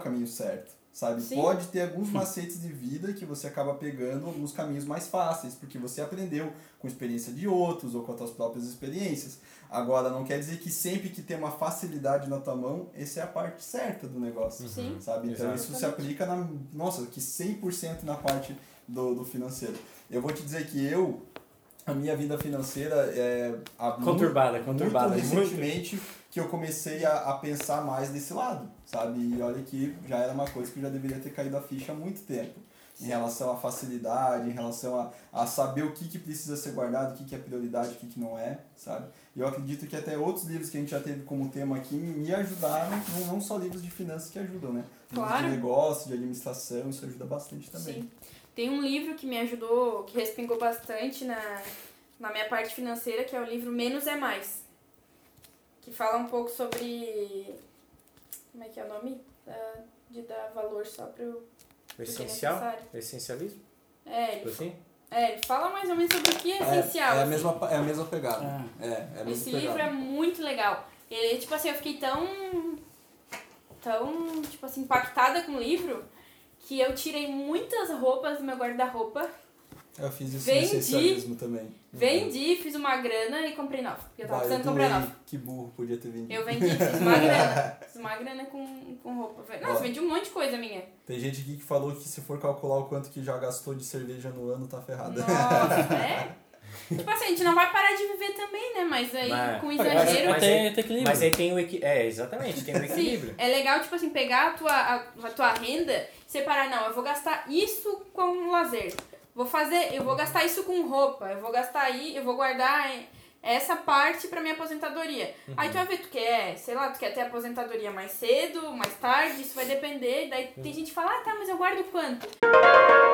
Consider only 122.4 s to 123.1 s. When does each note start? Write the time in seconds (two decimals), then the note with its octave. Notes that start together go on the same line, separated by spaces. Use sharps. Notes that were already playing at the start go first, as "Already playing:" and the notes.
122.43 A#4
122.53 C5 D#5
122.63 C#5 F5
122.74 C5 D#5
122.89 A#4 C#5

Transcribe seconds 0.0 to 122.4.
caminho certo. Sabe? Sim. Pode ter alguns macetes de vida que você acaba pegando alguns caminhos mais fáceis, porque você aprendeu com experiência de outros ou com as suas próprias experiências. Agora, não quer dizer que sempre que tem uma facilidade na tua mão, essa é a parte certa do negócio. Sim. Sabe? Então Exato. isso se aplica na. Nossa, que 100% na parte do, do financeiro. Eu vou te dizer que eu, a minha vida financeira é. há mu- Conturbada, conturbada. Muito Muito. recentemente que eu comecei a, a pensar mais desse lado, sabe? E olha que já era uma coisa que eu já deveria ter caído a ficha há muito tempo. Em relação à facilidade, em relação a, a saber o que, que precisa ser guardado, o que, que é prioridade, o que, que não é, sabe? E eu acredito que até outros livros que a gente já teve como tema aqui me ajudaram, não, não só livros de finanças que ajudam, né? Livros Claro. de negócio, de administração, isso ajuda bastante também. Sim. Tem um livro que me ajudou, que respingou bastante na, na minha parte financeira, que é o livro Menos é Mais. Que fala um pouco sobre. Como é que é o nome? Da- de dar valor só pro. O é essencial? O essencialismo? É, Tipo ele, assim? é, ele fala mais ou menos sobre o que é É, essencial. é, a assim. mesma, é a mesma pegada. Ah. É, é a mesma Esse pegada. livro é muito legal. Ele, tipo assim, eu fiquei tão. tão, tipo assim, impactada com o livro que eu tirei muitas roupas do meu guarda-roupa, Eu fiz isso Vendi. no também. vendi, fiz uma grana e comprei nova. Porque eu tava precisando comprar nova. que burro, podia ter vendido. Eu vendi, fiz uma grana. Fiz uma grana com, com roupa. Nossa, Ó. vendi um monte de coisa minha. Tem gente aqui que falou que se for calcular o quanto que já gastou de cerveja no ano, tá ferrado. Nossa, é? Tipo assim, a gente não vai parar de viver também, né? Mas aí, Mas- com mas- exagero... mas- tem, tem equilíbrio. Mas aí tem o equilíbrio. É, exatamente, tem o Sim, equilíbrio. é legal, tipo assim, pegar a tua, a, a tua renda e separar, não, eu vou gastar isso com lazer. Vou fazer, eu vou gastar isso com roupa, eu vou gastar aí, eu vou guardar essa parte pra minha aposentadoria. Aí tu vai ver, tu quer, sei lá, tu quer ter aposentadoria mais cedo, mais tarde, isso vai depender. Daí tem gente que fala, ah tá, mas eu guardo quanto?